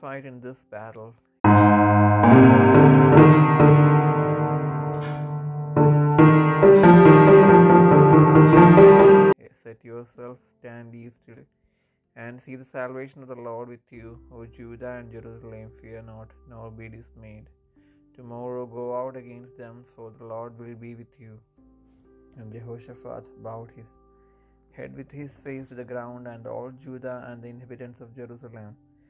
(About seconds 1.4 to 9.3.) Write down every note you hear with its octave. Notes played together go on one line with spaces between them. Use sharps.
G#2
A#2
C3
D3
D3
D#3
D3
D3
D#3
G3
F3
D#3
G3
G3
F3
F3
D3
D#3
D#3
D#3
F3
G3
G3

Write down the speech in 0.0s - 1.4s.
fight in this battle.